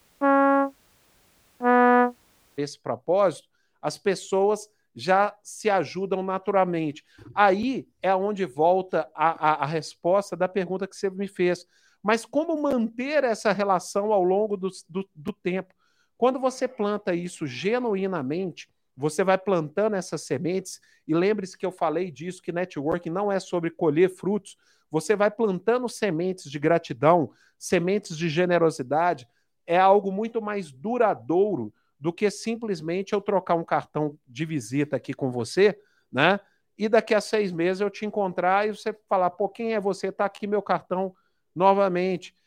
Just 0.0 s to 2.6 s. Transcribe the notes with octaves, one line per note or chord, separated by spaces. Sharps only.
C#4
B3